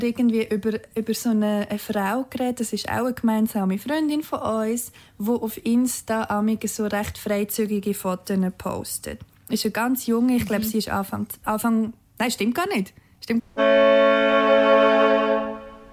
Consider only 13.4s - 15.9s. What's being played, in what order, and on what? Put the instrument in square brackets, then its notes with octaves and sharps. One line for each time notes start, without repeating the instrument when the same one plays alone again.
[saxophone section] A3 C#4